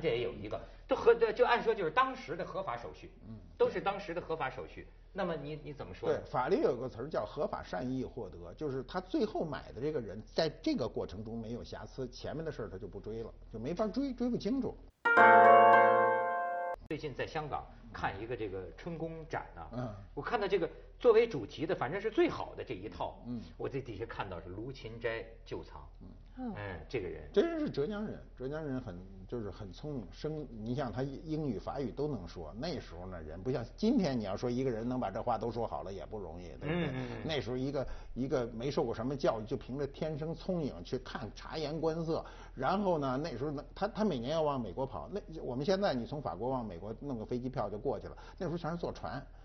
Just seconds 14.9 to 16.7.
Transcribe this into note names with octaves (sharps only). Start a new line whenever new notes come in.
A#4
A#2 A3 C5
C#5
C5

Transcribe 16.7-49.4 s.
最近在香港看一个这个春宫展呢、嗯我看到这个作为主题的，反正是最好的这一套，嗯我在底下看到是卢芹斋旧藏，嗯嗯，这个人，这人是浙江人，浙江人很就是很聪明，生你像他英语法语都能说，那时候呢人不像今天，你要说一个人能把这话都说好了也不容易？嗯那时候一个一个没受过什么教育，就凭着天生聪颖去看察言观色，然后呢那时候呢他他每年要往美国跑，那我们现在你从法国往美国弄个飞机票就过去了，那时候全是坐船。